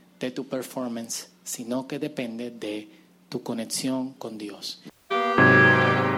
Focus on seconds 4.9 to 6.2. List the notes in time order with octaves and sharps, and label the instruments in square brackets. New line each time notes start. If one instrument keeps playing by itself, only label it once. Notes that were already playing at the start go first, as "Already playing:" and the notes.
[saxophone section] A#3 B3 G4 [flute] F5
[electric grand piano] G#2 C3 F#3 [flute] G#6
[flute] D5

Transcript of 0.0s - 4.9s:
de tu performance, sino que depende de tu conexión con Dios.